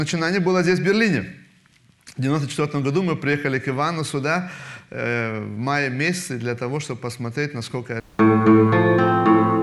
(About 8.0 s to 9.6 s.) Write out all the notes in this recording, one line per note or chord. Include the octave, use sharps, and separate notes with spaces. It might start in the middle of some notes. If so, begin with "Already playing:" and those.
A2
A2
F3
C4
A2